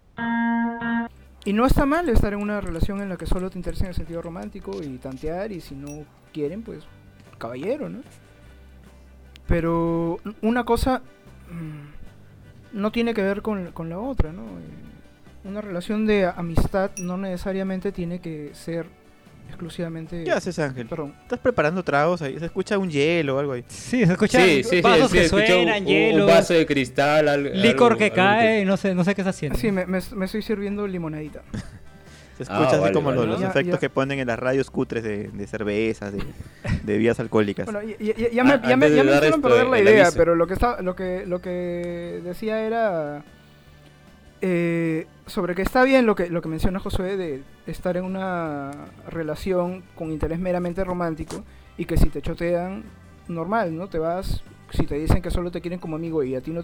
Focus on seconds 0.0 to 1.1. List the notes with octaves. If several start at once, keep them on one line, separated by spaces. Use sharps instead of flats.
A#3
A#3